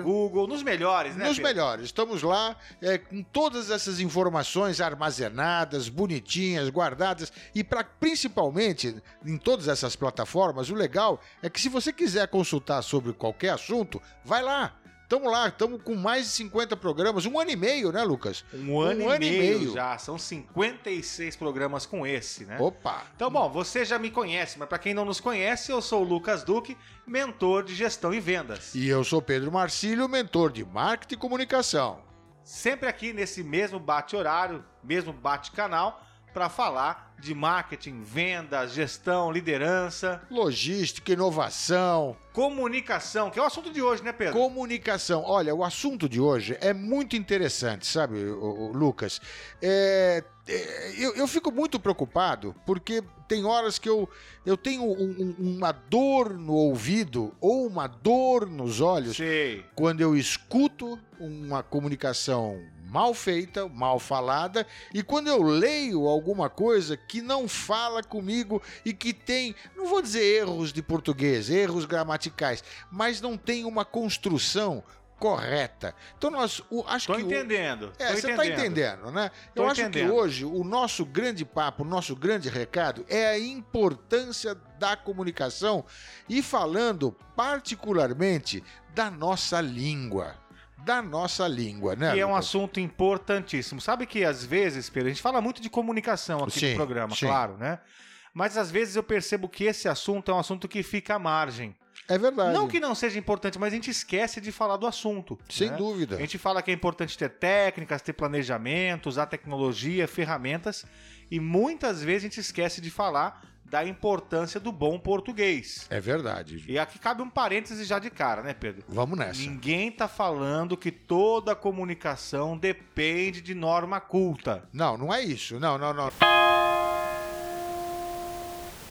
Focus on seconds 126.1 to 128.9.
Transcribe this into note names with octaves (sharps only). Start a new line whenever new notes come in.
F4 D#5 G#5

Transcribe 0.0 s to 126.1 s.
Google, nos melhores, né? Nos Pedro? melhores, estamos lá é, com todas essas informações armazenadas, bonitinhas, guardadas e para principalmente em todas essas plataformas, o legal é que se você quiser consultar sobre qualquer assunto, vai lá. Estamos lá, estamos com mais de 50 programas, um ano e meio, né, Lucas? Um ano, e, meio já, são 56 programas com esse, né? Opa! Então, bom, você já me conhece, mas para quem não nos conhece, eu sou o Lucas Duque, mentor de gestão e vendas. E eu sou Pedro Marcílio, mentor de marketing e comunicação. Sempre aqui nesse mesmo bate-horário, mesmo bate-canal, para falar de marketing, vendas, gestão, liderança, Logística, inovação, comunicação, que é o assunto de hoje, né, Pedro? comunicação. Olha, o assunto de hoje é muito interessante, sabe, Lucas? É, é, eu, eu fico muito preocupado porque tem horas que eu, eu tenho um- um- uma dor no ouvido ou uma dor nos olhos Sei. quando eu escuto uma comunicação mal feita, mal falada, e quando eu leio alguma coisa que não fala comigo e que tem, não vou dizer erros de português, erros gramaticais, mas não tem uma construção correta. Então nós, o- acho Tô que o- entendendo. é, tô você está entendendo, né? Tô Eu acho entendendo. que hoje o nosso grande papo, o nosso grande recado é a importância da comunicação e falando particularmente da nossa língua. Da nossa língua, né? E é um assunto importantíssimo. Sabe que às vezes, Pedro, a gente fala muito de comunicação aqui Sim, no programa, sim. claro, né? Mas às vezes eu percebo que esse assunto é um assunto que fica à margem. É verdade. Não que não seja importante, mas a gente esquece de falar do assunto. Sem né? dúvida. A gente fala que é importante ter técnicas, ter planejamento, usar tecnologia, ferramentas, e muitas vezes a gente esquece de falar da importância do bom português. É verdade. E aqui cabe um parêntese já de cara, né, Pedro? Vamos nessa. Ninguém tá falando que toda comunicação depende de norma culta. Não, não é isso. Não, não, não.